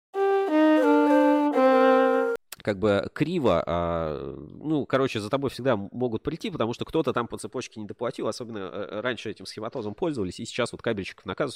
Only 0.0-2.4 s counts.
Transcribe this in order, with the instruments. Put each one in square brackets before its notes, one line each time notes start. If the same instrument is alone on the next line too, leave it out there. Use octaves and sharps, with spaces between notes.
[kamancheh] G4
D#4
[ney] C5
[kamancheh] D4 [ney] A#4
[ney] D5
C5
[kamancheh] C4 [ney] A#4
[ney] C5
A#4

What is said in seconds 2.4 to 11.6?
как бы криво, а, ну, короче, за тобой всегда могут прийти, потому что кто-то там по цепочке не доплатил, особенно э, раньше этим схематозом пользовались, и сейчас вот кабельщиков наказывают,